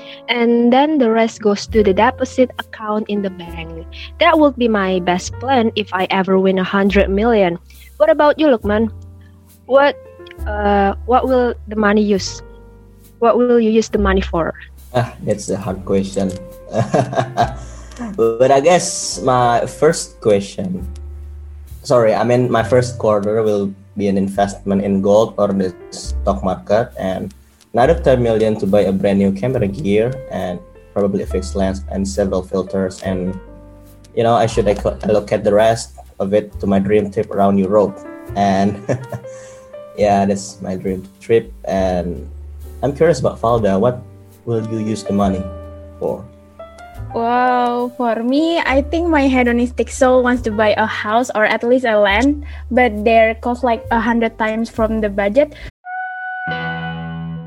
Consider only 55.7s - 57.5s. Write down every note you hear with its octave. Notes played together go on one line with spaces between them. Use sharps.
F#5
E2 B4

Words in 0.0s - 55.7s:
and then the rest goes to the deposit account in the bank that would be my best plan if i ever win a hundred million what about you lukman what uh, what will the money use? What will you use the money for? Ah that's a hard question. But i guess my first question sorry i mean my first quarter will be an investment in gold or the stock market and another 10 million to buy a brand new camera gear and probably a fixed lens and several filters and you know i should allocate the rest of it to my dream trip around europe. And yeah that's my dream trip and i'm curious about falda what will you use the money for Wow, for me, I think my hedonistic soul wants to buy a house or at least a land, but they're cost like a hundred times from the budget.